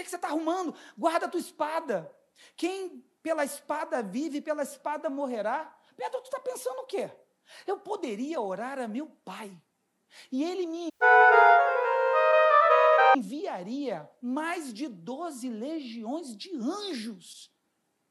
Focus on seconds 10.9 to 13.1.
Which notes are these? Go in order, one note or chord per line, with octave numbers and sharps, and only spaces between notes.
A4 B4 F#5
A4
G#4 A#4 F5
C#5
C5
B4
A#4 C5
D#5
D#5
D5
E5
B4 C#5 D#5
C#5
A#4 C5 G5